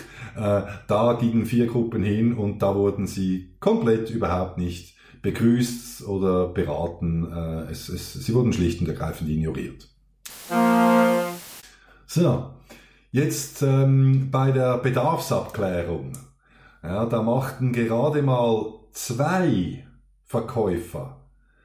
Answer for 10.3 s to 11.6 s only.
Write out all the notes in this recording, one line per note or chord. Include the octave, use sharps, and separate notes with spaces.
F3 A#3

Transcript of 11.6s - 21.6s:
So, jetzt ähm, bei der Bedarfsabklärung. Ja, da machten gerade mal zwei Verkäufer